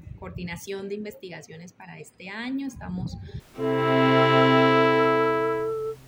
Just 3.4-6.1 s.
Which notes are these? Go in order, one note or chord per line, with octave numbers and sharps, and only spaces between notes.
C3 C4 E4 A4